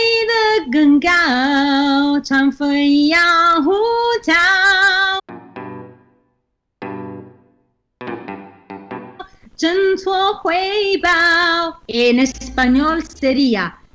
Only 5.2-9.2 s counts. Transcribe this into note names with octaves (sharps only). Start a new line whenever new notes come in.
F#2 A#2
G2 B2
G2 B2
B2
F#2 A#2
G2
G2
G2 B2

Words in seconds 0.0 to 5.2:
gungao, chan